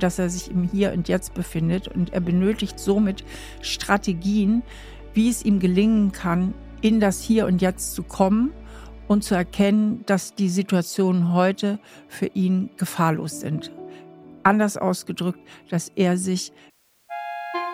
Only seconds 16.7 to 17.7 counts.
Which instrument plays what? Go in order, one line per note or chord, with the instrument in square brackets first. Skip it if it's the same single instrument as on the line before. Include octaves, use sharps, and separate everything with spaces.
[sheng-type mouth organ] F5 G#5
[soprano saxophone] F4